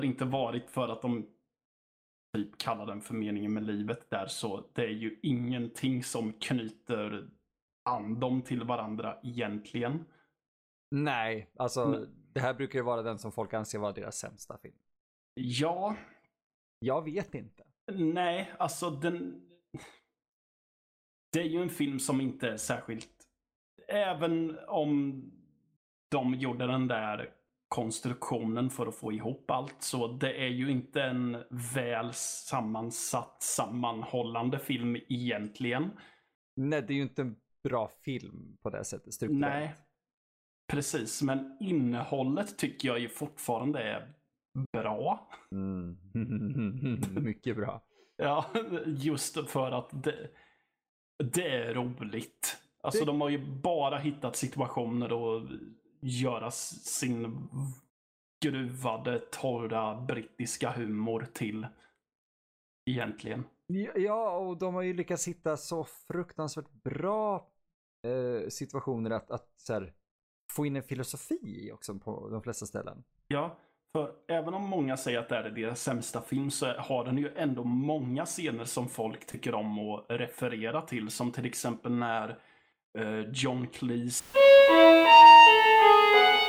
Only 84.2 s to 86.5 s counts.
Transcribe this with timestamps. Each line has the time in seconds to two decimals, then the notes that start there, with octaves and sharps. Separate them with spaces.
84.36 C#5
84.70 E4
85.07 A#5
85.46 A4
85.80 G#4
86.15 F#5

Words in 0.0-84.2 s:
det inte varit för att de typ kallar den för meningen med livet där så det är ju ingenting som knyter an dem till varandra egentligen. Nej, alltså Mm. det här brukar ju vara den som folk anser vara deras sämsta film. Ja, Jag vet inte. nej, alltså den... Det är ju en film som inte är särskilt... Även om de gjorde den där konstruktionen för att få ihop allt så det är ju inte en väl sammansatt, sammanhållande film egentligen. Nej, det är ju inte en bra film på det sättet strukturellt. Nej, precis. Men innehållet tycker jag ju fortfarande är bra. Mm. Mycket bra. Ja, just för att det, det är roligt. Alltså Det- de har ju bara hittat situationer att göra sin gruvade, torra brittiska humor till. Egentligen. Ja, och de har ju lyckats hitta så fruktansvärt bra eh, situationer att, att så här, få in en filosofi också på de flesta ställen. Ja, för även om många säger att det är deras sämsta film så har den ju ändå många scener som folk tycker om att referera till. Som till exempel när John Cleese